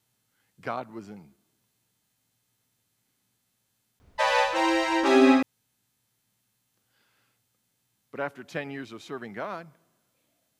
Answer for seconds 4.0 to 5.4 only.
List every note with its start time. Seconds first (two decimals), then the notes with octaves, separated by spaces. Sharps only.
4.18 B4 C#5 D#5 G5 A5 B5
4.53 E4 C5 G5 A#5
5.03 C4 C#4 G4 E5 G#5 D#6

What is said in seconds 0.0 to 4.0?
God was in.